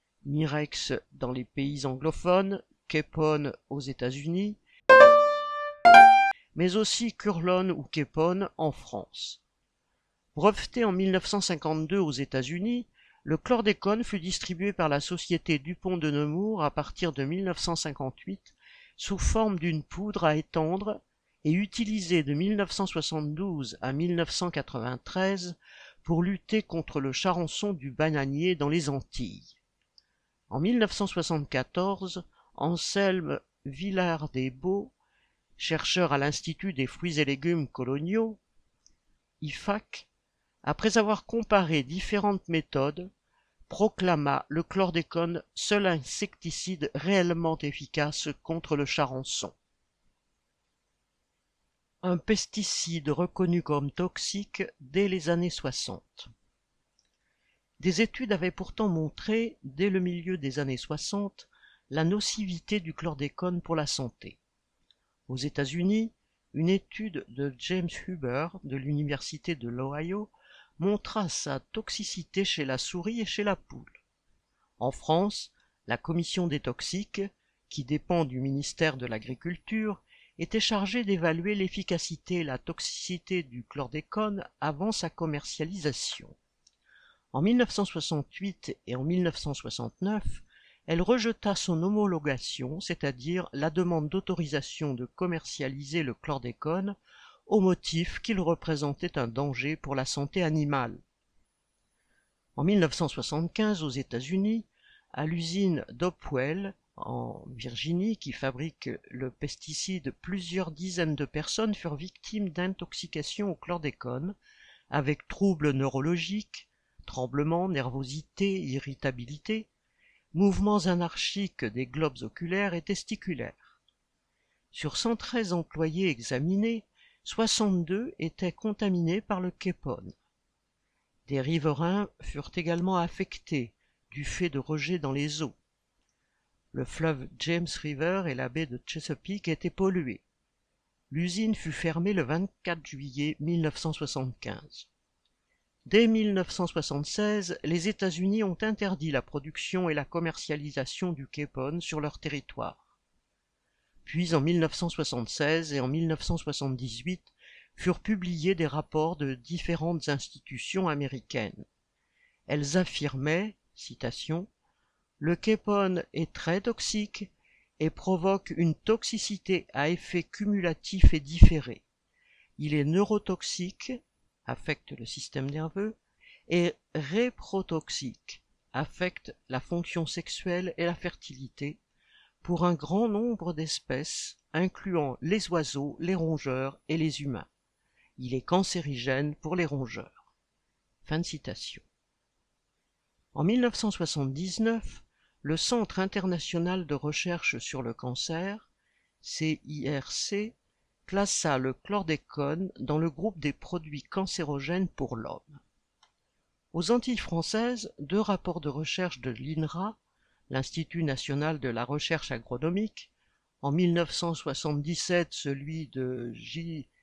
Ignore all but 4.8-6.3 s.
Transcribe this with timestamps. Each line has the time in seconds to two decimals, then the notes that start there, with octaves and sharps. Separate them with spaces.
4.89 C5
5.00 D5
5.85 F5
5.94 G5